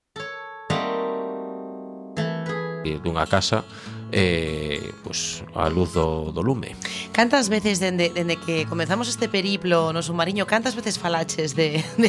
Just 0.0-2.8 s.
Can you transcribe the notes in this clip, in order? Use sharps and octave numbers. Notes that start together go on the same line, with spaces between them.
A4 C#5
G3 A3 A#3 C4 D#4 F#4
E3 A3
G#4 B4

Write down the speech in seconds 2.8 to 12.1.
dunha casa eh, pois, a luz do, do lume. Cantas veces dende, dende que comenzamos este periplo no submarino, cantas veces falaches de, de